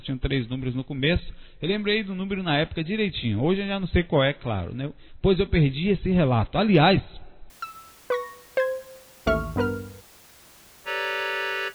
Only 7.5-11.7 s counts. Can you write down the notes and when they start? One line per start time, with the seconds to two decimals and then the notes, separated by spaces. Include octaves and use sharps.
7.62 E6
8.10 B4 C#6 A#6
8.57 C5 G#6
9.26 A1 D#2 A4 E5 C#6 F6
9.56 G2 B3 A#4 B4 F6
10.86 G4 A4 B4 C#5 D5 A#5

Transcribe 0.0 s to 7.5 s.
tinham três números no começo. Eu lembrei do número na época direitinho, hoje eu já não sei qual é, claro, né? Pois eu perdi esse relato. Aliás,